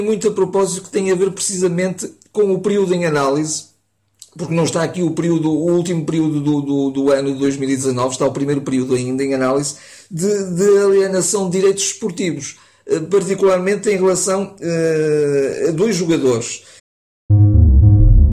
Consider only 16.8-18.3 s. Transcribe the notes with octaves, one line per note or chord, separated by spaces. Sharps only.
G#2
D#2
C2
G#2
E1
D2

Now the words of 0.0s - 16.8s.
muito a propósito, que têm a ver precisamente com o período em análise, porque não está aqui o período, o último período do, do, do, ano de 2019, está o primeiro período ainda em análise, de, de alienação de direitos esportivos. Eh, particularmente em relação uh, a dois jogadores,